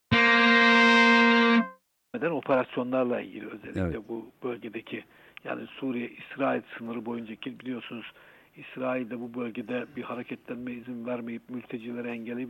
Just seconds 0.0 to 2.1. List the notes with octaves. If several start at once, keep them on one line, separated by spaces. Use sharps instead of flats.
A#3 C5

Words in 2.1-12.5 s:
eden operasyonlarla ilgili özellikle Evet. bu bölgedeki yani Suriye-İsrail sınırı boyuncaki biliyorsunuz İsrail'de bu bölgede bir hareketlenme izin vermeyip mültecileri engelleyip